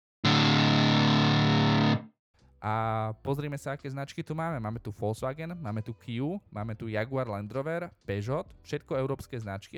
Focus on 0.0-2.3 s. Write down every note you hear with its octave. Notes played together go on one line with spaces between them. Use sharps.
A2 D3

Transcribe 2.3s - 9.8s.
A pozrime sa, aké značky tu máme. Máme tu Volkswagen, máme tu Kia, máme tu Jaguar Land Rover, Peugeot, všetko európske značky